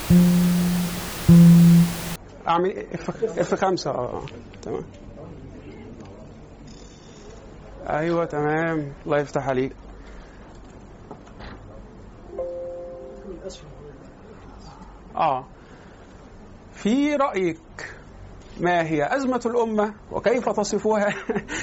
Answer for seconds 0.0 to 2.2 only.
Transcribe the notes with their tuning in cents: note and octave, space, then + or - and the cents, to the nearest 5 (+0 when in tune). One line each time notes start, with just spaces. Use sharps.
F3 +20
F3 -45